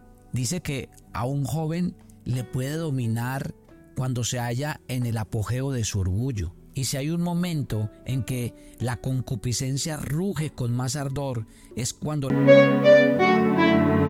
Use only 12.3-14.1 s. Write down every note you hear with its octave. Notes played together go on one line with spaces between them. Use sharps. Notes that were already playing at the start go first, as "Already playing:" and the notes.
Already playing: C#3 G#3 B3
C#5
D5
F#2 D3 A3 F#4
E4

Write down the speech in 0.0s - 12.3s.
dice que a un joven le puede dominar cuando se halla en el apogeo de su orgullo. Y si hay un momento en que la concupiscencia ruge con más ardor, es cuando